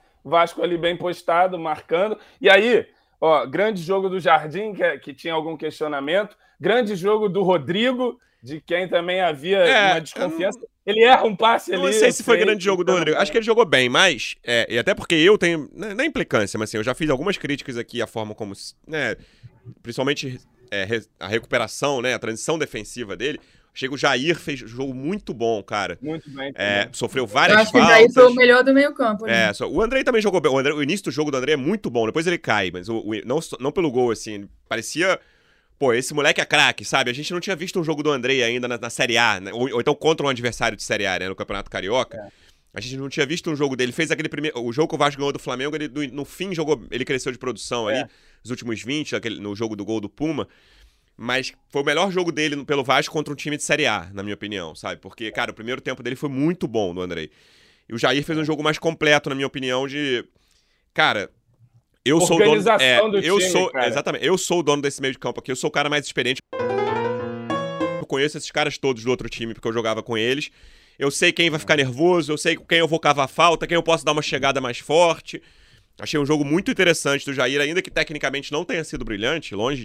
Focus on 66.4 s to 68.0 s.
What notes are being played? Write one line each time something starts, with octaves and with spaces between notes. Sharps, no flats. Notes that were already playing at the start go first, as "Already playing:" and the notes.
C5
A#2 B4
G4
G#4
A#2 A4
A#4
B4
A#2
E3 C#5
E3 C5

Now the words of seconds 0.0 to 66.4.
Vasco ali bem postado, marcando. E aí, ó, grande jogo do Jardim, que, é, que tinha algum questionamento. Grande jogo do Rodrigo, de quem também havia é, uma desconfiança. Não... Ele erra um passe não ali. Não sei se foi grande jogo do Rodrigo. Acho que ele jogou bem, mas. É, e até porque eu tenho. Não é implicância, mas assim, eu já fiz algumas críticas aqui à forma como. Né, principalmente é, a recuperação, né, a transição defensiva dele. Chega o Jair, fez um jogo muito bom, cara. Muito bem. É, sofreu várias Eu acho faltas. que o Jair foi o melhor do meio campo. Né? É, só, o Andrei também jogou bem. O, André, o, início do jogo do André é muito bom. Depois ele cai, mas o, o, não, não pelo gol, assim. Parecia... Pô, esse moleque é craque, sabe? A gente não tinha visto um jogo do Andrei ainda na, na Série A, né? ou, ou, então contra um adversário de Série A, né? No Campeonato Carioca. É. A gente não tinha visto um jogo dele. Fez aquele primeiro. O jogo que o Vasco ganhou do Flamengo, ele, no fim jogou. Ele cresceu de produção é. ali, os últimos 20, aquele, no jogo do gol do Puma. Mas foi o melhor jogo dele pelo Vasco contra um time de Série A, na minha opinião, sabe? Porque, cara, o primeiro tempo dele foi muito bom do Andrei. E o Jair fez um jogo mais completo, na minha opinião, de. Cara, eu sou o dono. É, do eu time, sou, cara. Exatamente. Eu sou o dono desse meio de campo aqui. Eu sou o cara mais experiente.